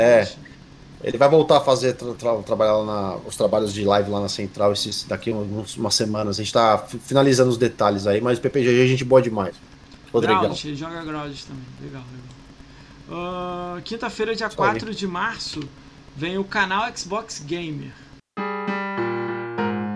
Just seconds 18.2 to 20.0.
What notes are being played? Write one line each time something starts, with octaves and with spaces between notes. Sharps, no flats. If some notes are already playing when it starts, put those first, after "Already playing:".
G3 G#4
G3
A#2
A#2
G#2 A#4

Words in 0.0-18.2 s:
É. Ele vai voltar a fazer, tra tra trabalhar na, os trabalhos de live lá na Central esses, daqui uns, umas semanas. A gente tá finalizando os detalhes aí, mas o PPGG a gente boa demais. Rodrigão. ele joga Ground também. Legal, legal. Uh, Quinta-feira, dia Só 4 aí. de março, vem o canal Xbox Gamer.